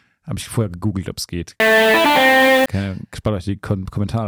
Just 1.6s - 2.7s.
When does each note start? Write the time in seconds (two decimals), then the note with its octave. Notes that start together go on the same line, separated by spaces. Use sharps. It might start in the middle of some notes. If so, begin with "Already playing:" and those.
Already playing: A3
1.94 E4
2.05 D4
2.15 C4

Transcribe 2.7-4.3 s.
Keine, spart euch die Kom Kommentare.